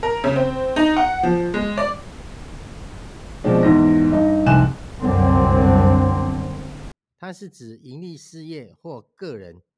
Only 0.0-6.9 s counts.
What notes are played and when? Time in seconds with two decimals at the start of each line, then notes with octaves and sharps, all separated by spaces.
0.03 A#4
0.24 C#3
0.36 C4
0.76 D#4
0.97 F#5
1.23 F3
1.54 G#3
1.78 D5
3.44 B2 F3 G#3 C4 D4
3.63 E2 G#2 A#6
4.12 G2 D#4
4.46 C2 F2 G#2 G#5 F#6 E7
4.99 G1 C2 F#2 D3 C4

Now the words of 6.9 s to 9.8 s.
它是指盈利事业或个人